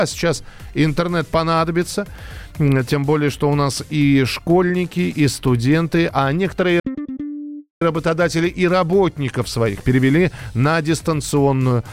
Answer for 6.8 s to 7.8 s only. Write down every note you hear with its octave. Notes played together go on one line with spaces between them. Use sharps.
C4
D4
C4
D4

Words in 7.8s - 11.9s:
работодатели и работников своих перевели на дистанционную